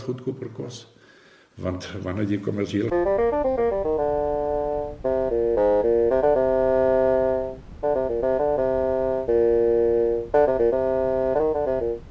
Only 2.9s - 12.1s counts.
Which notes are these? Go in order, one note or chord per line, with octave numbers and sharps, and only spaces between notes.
F3
G3
A#3
D4
C4
A#3
G3
D#3
D3
C3
A#2
G#2
A#2
C3
D3
C3
D3
C3
A#2
C3
D3
C3
A#2
D3
C3
A#2
C3
D3
D#3
D3
C3
A#2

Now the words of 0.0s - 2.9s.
goedkoper kos. Want wanneer jy kommersieel